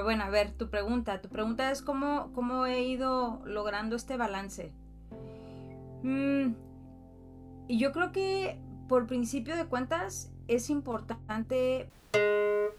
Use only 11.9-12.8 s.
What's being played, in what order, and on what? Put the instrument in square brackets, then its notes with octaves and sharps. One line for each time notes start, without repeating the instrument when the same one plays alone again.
[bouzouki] G#3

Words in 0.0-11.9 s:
bueno, a ver, tu pregunta, tu pregunta es cómo, cómo he ido logrando este balance. Mm, y yo creo que por principio de cuentas es importante